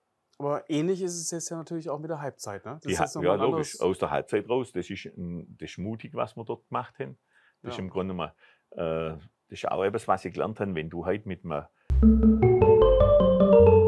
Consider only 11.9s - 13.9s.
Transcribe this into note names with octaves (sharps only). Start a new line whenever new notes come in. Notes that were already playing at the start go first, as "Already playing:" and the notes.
Already playing: C2
A3
A3
A#2 F#4
G2 A4
G1 C5
G2 D5
F#3 C5
G3 D5
A#4
F#2
A4